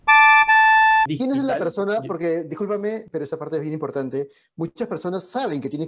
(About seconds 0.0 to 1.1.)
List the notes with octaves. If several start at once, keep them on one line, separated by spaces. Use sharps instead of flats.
A5 D6
A5